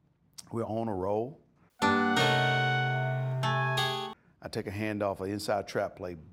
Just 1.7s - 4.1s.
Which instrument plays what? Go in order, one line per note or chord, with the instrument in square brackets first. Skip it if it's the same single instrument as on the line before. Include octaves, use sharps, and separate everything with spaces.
[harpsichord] G2 [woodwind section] A#3 [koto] D4 [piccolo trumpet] F#5
[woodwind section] C3 [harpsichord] A3 C#4 A#4 [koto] D#4
[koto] A3 [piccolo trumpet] G#5
[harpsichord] G4 G#4 F#5